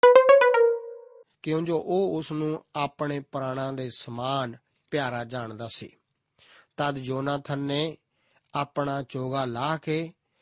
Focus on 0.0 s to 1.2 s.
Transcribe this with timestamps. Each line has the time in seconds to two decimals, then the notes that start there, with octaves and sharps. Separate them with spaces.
0.03 B4
0.15 C5
0.29 C#5
0.41 B4
0.54 A#4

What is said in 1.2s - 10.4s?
ਕਿਉਂ ਜੋ ਉਹ ਉਸ ਨੂੰ ਆਪਣੇ ਪ੍ਰਾਣਾਂ ਦੇ ਸਮਾਨ ਪਿਆਰਾ ਜਾਣਦਾ ਸੀ। ਤਦ ਜੋਨਾਥਨ ਨੇ ਆਪਣਾ ਚੋਗਾ ਲਾ ਕੇ